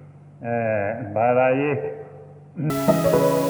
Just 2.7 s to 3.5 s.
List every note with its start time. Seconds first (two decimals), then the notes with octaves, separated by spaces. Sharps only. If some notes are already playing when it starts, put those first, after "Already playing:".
Already playing: C#3 E5
2.88 E3 D#5
3.04 C#5
3.13 C#3 B4